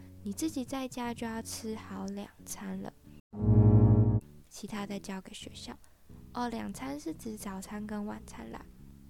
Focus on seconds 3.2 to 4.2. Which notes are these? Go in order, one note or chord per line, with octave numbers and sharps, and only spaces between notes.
A#1 G#2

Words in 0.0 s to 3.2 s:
你自己在家就要吃好两餐了，